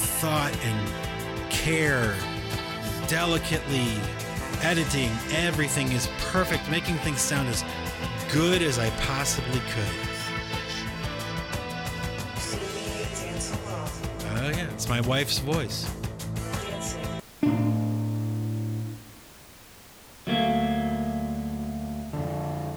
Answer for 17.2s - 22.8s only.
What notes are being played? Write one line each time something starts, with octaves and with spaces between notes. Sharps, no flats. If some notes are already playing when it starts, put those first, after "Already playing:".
A2 D4
D2 F#3 A3 A#3
F2 D3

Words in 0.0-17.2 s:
thought and care, delicately editing. Everything is perfect, making things sound as good as I possibly could. Oh, yeah, it's my wife's voice.